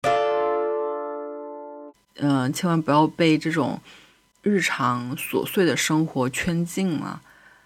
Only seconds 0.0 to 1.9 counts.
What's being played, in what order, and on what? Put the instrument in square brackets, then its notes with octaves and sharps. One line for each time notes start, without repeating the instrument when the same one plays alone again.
[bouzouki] D4 F4 A4